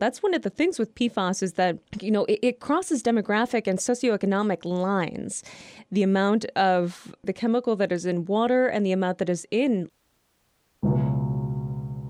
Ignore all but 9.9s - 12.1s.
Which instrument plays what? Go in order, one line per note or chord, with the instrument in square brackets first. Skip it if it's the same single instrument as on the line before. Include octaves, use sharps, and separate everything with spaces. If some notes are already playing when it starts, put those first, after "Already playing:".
[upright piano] C#2 B2 F#3 B3 E4